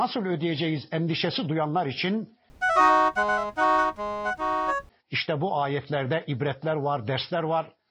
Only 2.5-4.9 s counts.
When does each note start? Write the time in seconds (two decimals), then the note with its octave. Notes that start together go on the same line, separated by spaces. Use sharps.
2.62 F#5
2.69 E5
2.76 D#4 F#4 D#5
3.16 G#3 F#5
3.28 F#5
3.37 E5
3.57 D#4 F#5
3.60 F#4
3.78 F#5
3.97 G#3
4.25 F#5
4.38 D#4 F#4
4.67 C#5